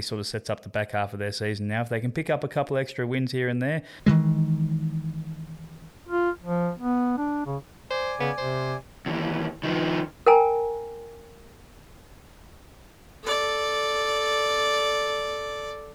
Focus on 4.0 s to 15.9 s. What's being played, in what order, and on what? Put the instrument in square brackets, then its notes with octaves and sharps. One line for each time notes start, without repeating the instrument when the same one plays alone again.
[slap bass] D#3 E3 G#3
[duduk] F4
F3
B3
D4
C#3
[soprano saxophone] C5 [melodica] D5 G#5
[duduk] C#3 [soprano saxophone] B3
[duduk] C3 [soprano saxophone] C5
[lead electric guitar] D#2 E3
D#3 F3
[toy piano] A#4 G5 G#5 A#5
[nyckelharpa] A4 D5